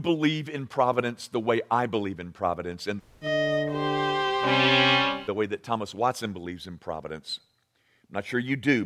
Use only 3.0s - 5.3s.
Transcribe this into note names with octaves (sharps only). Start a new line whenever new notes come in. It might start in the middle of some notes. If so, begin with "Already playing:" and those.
D3 D#5
G4 C5
C3 G3 C#4